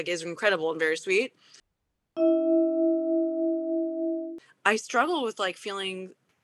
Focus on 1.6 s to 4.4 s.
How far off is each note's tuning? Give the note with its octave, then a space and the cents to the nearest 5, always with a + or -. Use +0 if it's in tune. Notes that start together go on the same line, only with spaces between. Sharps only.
C#4 +45 E4 +10 E5 -40